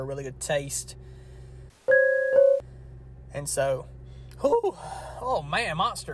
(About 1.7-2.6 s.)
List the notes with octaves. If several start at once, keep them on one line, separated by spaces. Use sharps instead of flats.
C5 C#5 G#6
C5 C#5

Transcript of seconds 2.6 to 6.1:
and so, oh man, Monster,